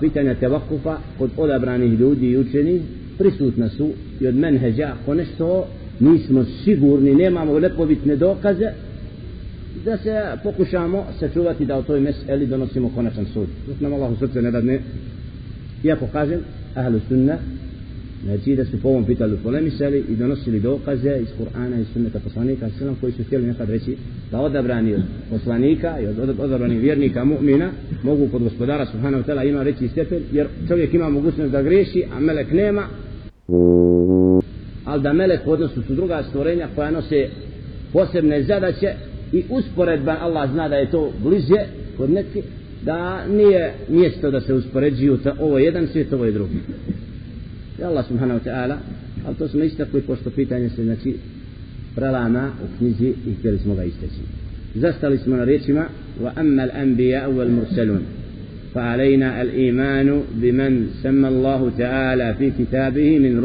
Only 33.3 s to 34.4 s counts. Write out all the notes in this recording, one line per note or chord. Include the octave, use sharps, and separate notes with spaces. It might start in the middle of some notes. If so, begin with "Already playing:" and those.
F2
F#2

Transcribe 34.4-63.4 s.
ali da melek u odnosu su druga stvorenja koja nose posebne zadaće i usporedba Allah zna da je to bliže kod neki da nije mjesto da se uspoređuju ovo jedan svijet, ovo je drugi. I Allah subhanahu wa ta'ala ali to smo istakli pošto pitanje se znači prelama u knjizi i htjeli smo ga isteći. Zastali smo na riječima wa amma al-anbiya wal mursalun فعلينا الإيمان بمن سمى الله تعالى في كتابه من